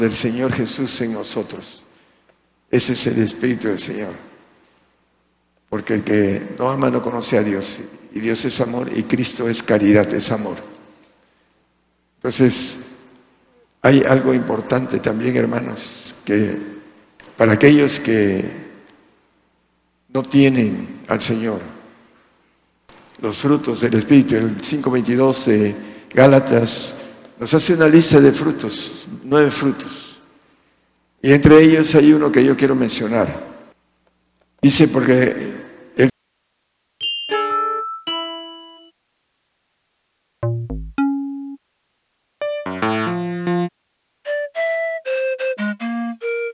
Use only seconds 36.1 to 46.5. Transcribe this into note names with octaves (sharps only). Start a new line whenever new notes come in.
F7 G7
D4 G#4 A4
E6
E4 F#7
A#2
G#1
C#4
D5
F#2
A2
F3
F3
D5
E5
C5
C5
G#3
A#3
A#4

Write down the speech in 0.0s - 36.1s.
del Señor Jesús en nosotros, ese es el Espíritu del Señor. Porque el que no ama no conoce a Dios, y Dios es amor, y Cristo es caridad, es amor. Entonces, hay algo importante también, hermanos, que para aquellos que no tienen al Señor, los frutos del Espíritu, el 5.22 de Gálatas nos hace una lista de frutos, nueve frutos. Y entre ellos hay uno que yo quiero mencionar. Dice, porque el